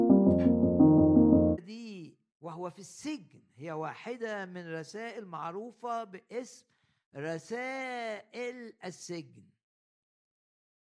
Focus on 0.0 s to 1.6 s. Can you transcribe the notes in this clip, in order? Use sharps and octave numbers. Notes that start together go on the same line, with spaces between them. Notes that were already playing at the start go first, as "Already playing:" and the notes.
Already playing: A#3 F4
G3
F2
A#3
F2
D#3
F2
A#3
F2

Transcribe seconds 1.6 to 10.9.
دي وهو في السجن. هي واحدة من رسائل معروفة باسم رسائل السجن.